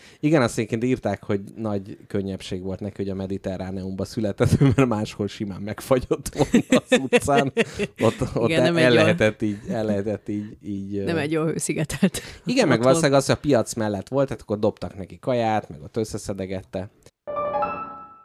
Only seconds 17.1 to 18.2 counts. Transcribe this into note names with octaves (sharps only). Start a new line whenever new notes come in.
D5
D6
D5
G#5
E6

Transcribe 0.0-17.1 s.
Igen, azt egyébként írták, hogy nagy könnyebbség volt neki, hogy a Mediterráneumban született, mert máshol simán megfagyott volna az utcán. Ott, ott Igen, el, egy el, lehetett így, el lehetett így, így Nem egy jó hőszigetelt. igen, meg valószínűleg az, hogy a piac mellett volt, tehát akkor dobtak neki kaját, meg ott összeszedegette.